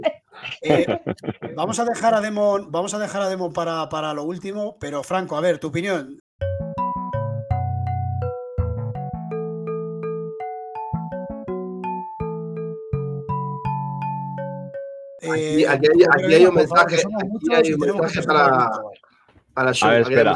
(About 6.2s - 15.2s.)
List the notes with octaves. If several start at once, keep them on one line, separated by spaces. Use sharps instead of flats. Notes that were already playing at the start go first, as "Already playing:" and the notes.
F#2 C#5
E3 A3
F#3 B3 B5
F#3 B3
A2 C#3 C#5
F#2 B2 F#5
F#5
B4
E2 A2 B4
A2 C#3
C#3 F#3 F#5
E3 A3
A4
A4
A4
F#5
A5
E3 A3
F#3 B3 C#5
A3 C#4
F#3 B3 F#4
A5
E3 A3 A4
A4
C#3 F#3 A4
C#3 F#3 B5
C#3 F#3 A5
A5
C#5
C#5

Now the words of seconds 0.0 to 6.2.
Eh, vamos a dejar a Demon, vamos a dejar a Demon para, para lo último, pero Franco, a ver, tu opinión.